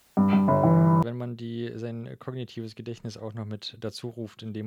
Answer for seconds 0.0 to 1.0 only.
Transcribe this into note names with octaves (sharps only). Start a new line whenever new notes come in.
G2
G2
G1
E3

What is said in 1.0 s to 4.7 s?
wenn man die, sein kognitives Gedächtnis auch noch mit dazu ruft, indem